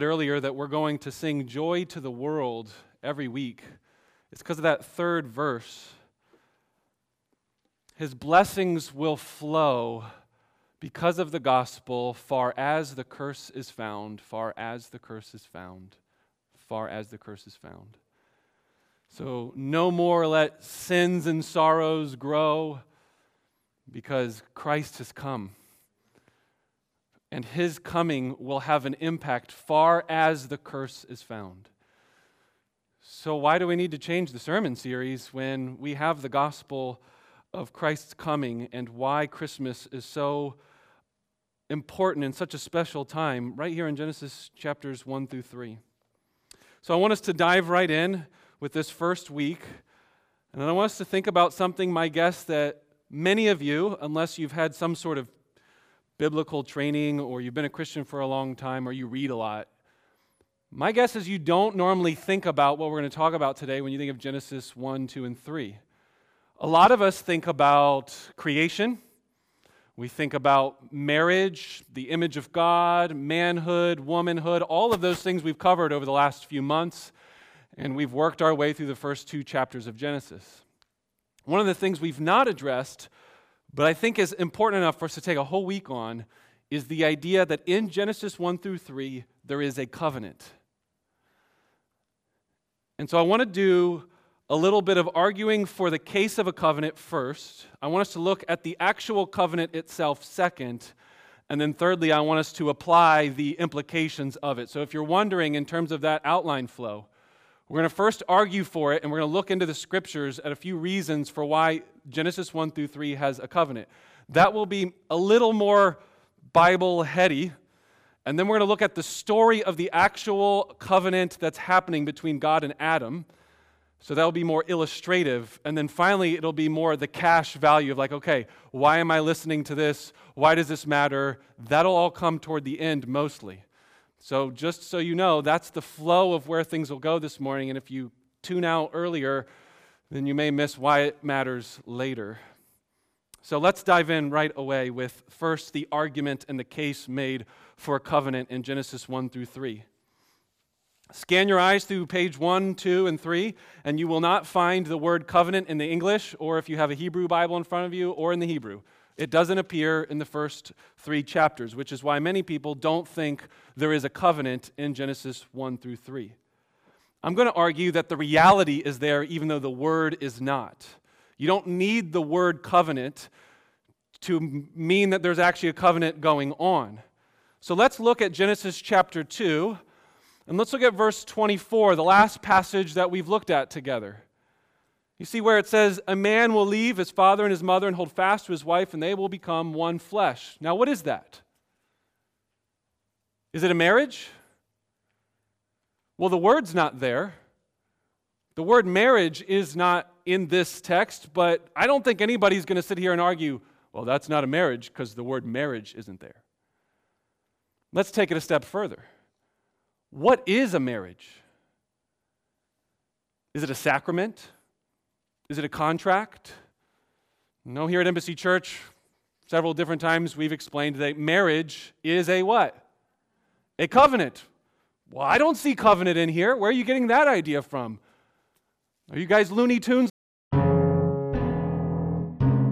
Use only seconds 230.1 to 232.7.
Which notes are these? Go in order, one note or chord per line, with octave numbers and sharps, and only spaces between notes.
F#2 C#3 E3 F3
E1 B3
C3 G#3 C#4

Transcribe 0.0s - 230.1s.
earlier that we're going to sing joy to the world every week is because of that third verse. His blessings will flow because of the gospel, far as the curse is found, far as the curse is found, far as the curse is found. So, no more let sins and sorrows grow because Christ has come and his coming will have an impact far as the curse is found. So, why do we need to change the sermon series when we have the gospel of Christ's coming and why Christmas is so important in such a special time right here in Genesis chapters 1 through 3? So, I want us to dive right in with this first week. And I want us to think about something, my guess, that many of you, unless you've had some sort of biblical training or you've been a Christian for a long time or you read a lot, my guess is you don't normally think about what we're going to talk about today when you think of Genesis 1, 2, and 3. A lot of us think about creation. We think about marriage, the image of God, manhood, womanhood, all of those things we've covered over the last few months, and we've worked our way through the first two chapters of Genesis. One of the things we've not addressed but I think is important enough for us to take a whole week on is the idea that in Genesis 1 through 3, there is a covenant. And so I want to do a little bit of arguing for the case of a covenant first. I want us to look at the actual covenant itself second. And then, thirdly, I want us to apply the implications of it. So, if you're wondering in terms of that outline flow, we're going to first argue for it, and we're going to look into the scriptures at a few reasons for why Genesis 1 through 3 has a covenant. That will be a little more Bible heady. And then we're going to look at the story of the actual covenant that's happening between God and Adam. So that will be more illustrative. And then finally, it'll be more the cash value of like, okay, why am I listening to this? Why does this matter? That'll all come toward the end mostly. So, just so you know, that's the flow of where things will go this morning. And if you tune out earlier, then you may miss why it matters later. So, let's dive in right away with first the argument and the case made for a covenant in Genesis 1 through 3. Scan your eyes through page 1, 2, and 3, and you will not find the word covenant in the English, or if you have a Hebrew Bible in front of you, or in the Hebrew. It doesn't appear in the first three chapters, which is why many people don't think there is a covenant in Genesis 1 through 3. I'm going to argue that the reality is there even though the word is not. You don't need the word covenant to mean that there's actually a covenant going on. So let's look at Genesis chapter 2, and let's look at verse 24, the last passage that we've looked at together. You see where it says, A man will leave his father and his mother and hold fast to his wife, and they will become one flesh. Now, what is that? Is it a marriage? Well, the word's not there. The word marriage is not in this text, but I don't think anybody's going to sit here and argue, well, that's not a marriage because the word marriage isn't there. Let's take it a step further. What is a marriage? Is it a sacrament? Is it a contract? No, here at Embassy Church, several different times we've explained that marriage is a what? A covenant. Well, I don't see covenant in here. Where are you getting that idea from? Are you guys Looney Tunes